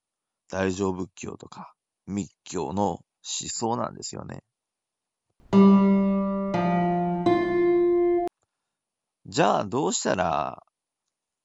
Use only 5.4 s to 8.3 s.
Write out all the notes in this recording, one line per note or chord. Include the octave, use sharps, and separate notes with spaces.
G3
F3
F4